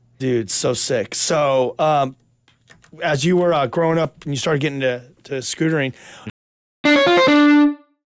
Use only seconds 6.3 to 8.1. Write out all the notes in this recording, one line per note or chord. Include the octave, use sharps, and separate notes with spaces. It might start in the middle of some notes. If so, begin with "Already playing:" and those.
D4
C#5
F4
C5
D4